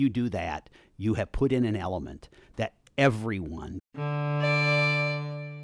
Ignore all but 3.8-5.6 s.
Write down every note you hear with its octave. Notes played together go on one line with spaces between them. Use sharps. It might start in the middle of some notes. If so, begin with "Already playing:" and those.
D3
D5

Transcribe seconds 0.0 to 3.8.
you do that, you have put in an element that everyone